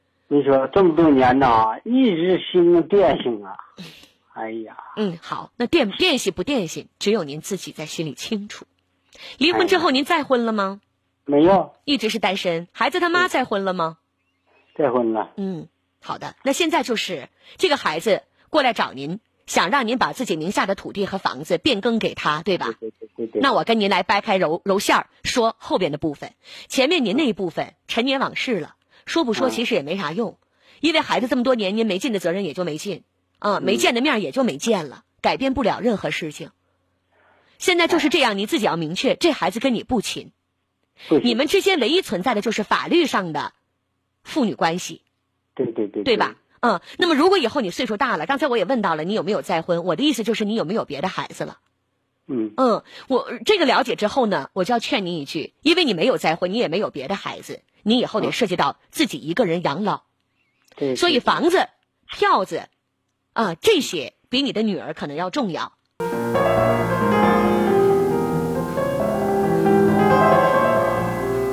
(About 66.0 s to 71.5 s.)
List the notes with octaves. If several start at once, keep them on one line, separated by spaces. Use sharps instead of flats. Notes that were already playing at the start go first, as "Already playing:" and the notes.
Already playing: F3 A#4
A#2
A#1 C#5
E5
A#1 E5
A#4
F3
C5
G#2 A#4
G#4
A#1 F4
A#1
C3 G4
G#4
E2 G4
G#4
E1 A#4
E1
F3 C5
C#3 C#5
C#2 E5
G4
C#2
G4
E3 G4
G#2 G4
G#1 G4
G#4
G#1 C5
E5
F3 C#5
C5
A#2 C#5
E5
A#1
A#1
C3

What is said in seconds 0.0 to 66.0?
你说这么多年呐，一直心中惦性啊。哎呀，嗯，好，那电电信不电信，只有您自己在心里清楚。离婚之后您再婚了吗？没有一直是单身，孩子他妈再婚了吗？再婚了。嗯，好的。那现在就是这个孩子过来找您，想让您把自己名下的土地和房子变更给他，对吧？对对对对。那我跟您来掰开揉揉馅儿，说后边的部分。前面您那一部分陈年往事了，说不说嗯其实也没啥用，因为孩子这么多年您没尽的责任也就没尽，啊，没见的面也就没见了，改变不了任何事情。现在就是这样，你自己要明确，这孩子跟你不亲，你们之间唯一存在的就是法律上的父女关系。对对对对吧？？嗯，那么如果以后你岁数大了，刚才我也问到了，你有没有再婚？我的意思就是你有没有别的孩子了？嗯嗯，我这个了解之后呢，我就要劝您一句，因为你没有再婚，你也没有别的孩子，你以后得涉及到自己一个人养老，对。所以房子、票子，啊，这些比你的女儿可能要重要，